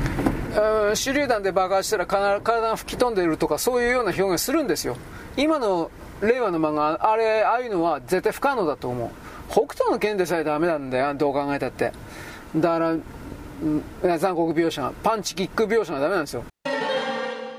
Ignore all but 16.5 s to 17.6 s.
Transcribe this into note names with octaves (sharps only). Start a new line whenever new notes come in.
B3
A4
G#3
C5
A3